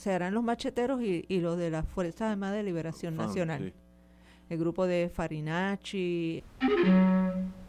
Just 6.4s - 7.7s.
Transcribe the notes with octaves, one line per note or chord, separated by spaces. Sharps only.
C4
G#4
F4
F#3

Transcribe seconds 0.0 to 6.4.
sea, eran los macheteros y, los de las Fuerzas Armadas de Liberación Nacional. El grupo de Farinacci,